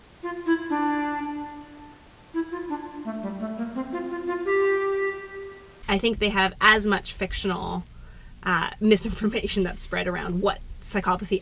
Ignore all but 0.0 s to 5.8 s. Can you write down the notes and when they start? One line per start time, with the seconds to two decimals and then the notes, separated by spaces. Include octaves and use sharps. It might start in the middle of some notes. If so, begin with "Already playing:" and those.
0.23 F4
0.46 E4
0.70 D4
2.34 E4
2.52 F4
2.69 D4
3.05 A3
3.22 G3
3.40 A3
3.57 A#3
3.75 C4
3.93 F4
4.11 F4
4.27 F4
4.45 G4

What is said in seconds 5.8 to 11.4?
I think they have as much fictional uh, misinformation that's spread around what psychopathy